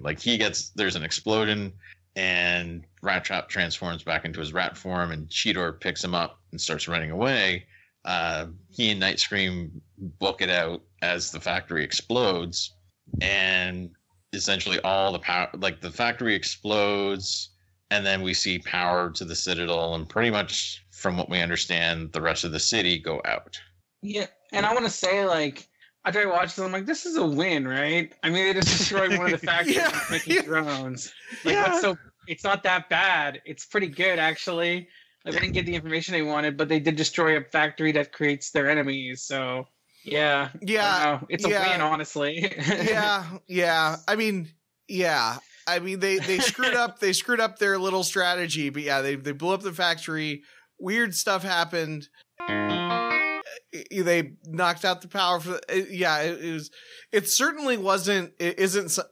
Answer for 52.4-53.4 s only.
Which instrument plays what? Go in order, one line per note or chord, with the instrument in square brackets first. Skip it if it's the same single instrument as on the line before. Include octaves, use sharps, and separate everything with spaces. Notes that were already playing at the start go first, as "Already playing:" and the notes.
Already playing: [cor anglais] F4
[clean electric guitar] G#2
F3
[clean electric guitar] A#3 [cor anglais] F4
[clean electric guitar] D#4
[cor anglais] G4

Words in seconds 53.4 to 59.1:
Uh, They knocked out the power for. uh, Yeah, it, it was. It certainly wasn't. It isn't.